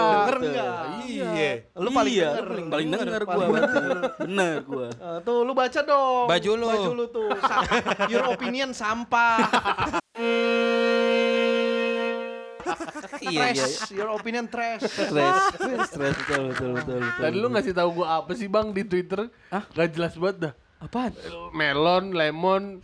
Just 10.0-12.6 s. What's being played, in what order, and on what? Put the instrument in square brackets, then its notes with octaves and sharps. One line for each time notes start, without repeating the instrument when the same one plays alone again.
[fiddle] A#3 C5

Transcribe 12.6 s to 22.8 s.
Iya, iya. trash. Your opinion trash. Stres, stres betul betul betul. Tadi lu ngasih tahu gua apa sih Bang di Twitter? Hah? Gak jelas banget dah. Apaan? Melon, lemon,